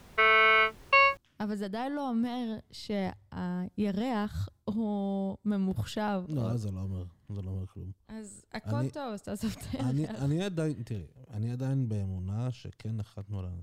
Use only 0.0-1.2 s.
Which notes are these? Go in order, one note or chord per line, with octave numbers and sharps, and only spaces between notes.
A3
C#5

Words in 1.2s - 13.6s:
אבל זה עדיין לא אומר שהירח הוא ממוחשב. לא, זה לא אומר, זה לא אומר כלום. אז הכל אני- טוב, אז תעזוב את אני, הירח. אני עדיין, תראי, אני עדיין באמונה שכן נחתנו על,